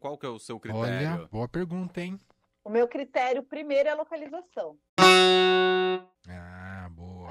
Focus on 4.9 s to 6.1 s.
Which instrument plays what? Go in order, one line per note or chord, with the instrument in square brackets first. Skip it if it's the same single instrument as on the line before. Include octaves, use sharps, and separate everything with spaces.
[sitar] F#3 F#4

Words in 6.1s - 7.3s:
Ah, boa.